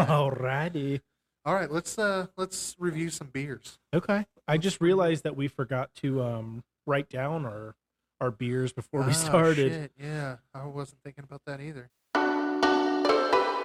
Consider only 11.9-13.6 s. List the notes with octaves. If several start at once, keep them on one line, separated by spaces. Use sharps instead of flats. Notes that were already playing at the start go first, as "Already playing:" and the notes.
D4 F#4
D4 F#4
D5
A4 C5
G4 B4